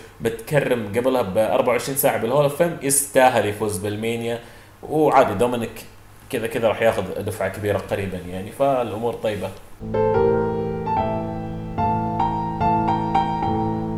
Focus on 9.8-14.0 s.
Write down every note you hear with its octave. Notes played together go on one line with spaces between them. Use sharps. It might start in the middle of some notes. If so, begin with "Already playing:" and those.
Already playing: A2 E3
A4 C5
A2 E3 G4 A#4
A5
A2 E3 E5 G5
A2 E3 F5 A5
G5 A#5
A2 E3 F5 A5
G5 A#5
G5 A#5
A2 E3 G5 A#5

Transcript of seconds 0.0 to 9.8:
متكرم قبلها ب 24 ساعة بال Hall of Fame يستاهل يفوز بالمينيا وعادي دومينيك كذا كذا راح ياخذ دفعة كبيرة قريبا يعني فالأمور طيبة.